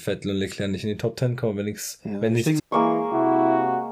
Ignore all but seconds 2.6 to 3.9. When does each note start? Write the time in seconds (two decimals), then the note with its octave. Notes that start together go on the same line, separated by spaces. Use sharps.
2.72 E3 G#3 A#3 C#6
3.12 C3 E4 F#4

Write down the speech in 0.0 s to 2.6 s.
Vettel und Leclerc nicht in die Top 10 kommen, wenn nichts, Ja, wenn ich nichts,